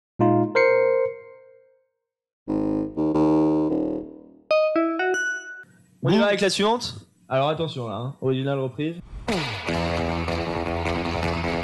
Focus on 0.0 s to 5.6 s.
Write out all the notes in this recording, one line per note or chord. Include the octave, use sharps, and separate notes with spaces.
A#2 G#3 D#4 F4
A#4 C5 C7 C#7
G#1
D#2
D#2
D#1
D#5
E4
F#4
F#6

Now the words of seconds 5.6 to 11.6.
On y va avec la suivante? Alors attention là, hein. original reprise.